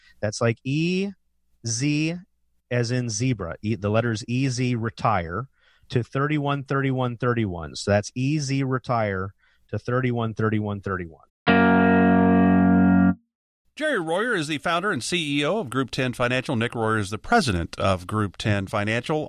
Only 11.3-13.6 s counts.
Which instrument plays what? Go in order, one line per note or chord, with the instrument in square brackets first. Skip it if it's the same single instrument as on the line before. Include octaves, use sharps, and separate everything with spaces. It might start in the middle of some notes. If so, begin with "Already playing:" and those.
[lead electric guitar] F#2 A#3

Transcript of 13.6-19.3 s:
Jerry Royer is the founder and CEO of Group 10 Financial. Nick Royer is the president of Group 10 Financial.